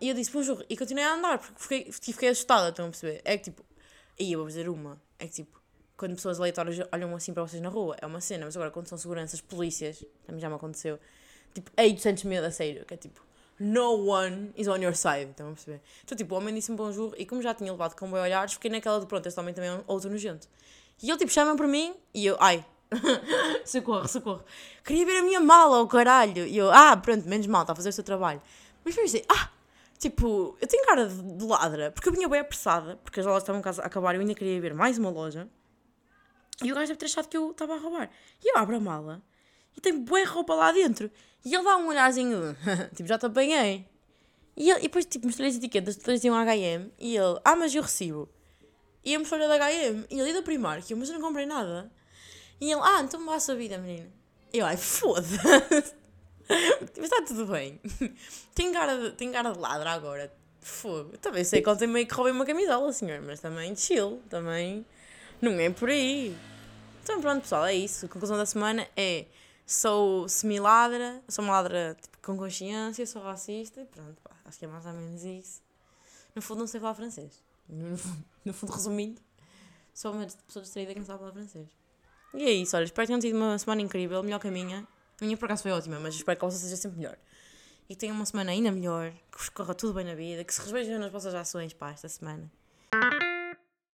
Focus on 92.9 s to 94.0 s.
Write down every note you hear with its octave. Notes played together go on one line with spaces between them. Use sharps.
A3
B3
D4
F4